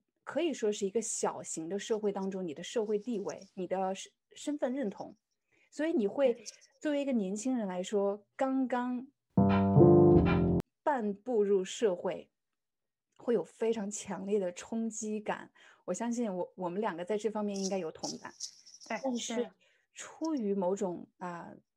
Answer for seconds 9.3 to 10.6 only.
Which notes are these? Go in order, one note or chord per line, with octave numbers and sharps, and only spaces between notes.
G2
D3 F3
F1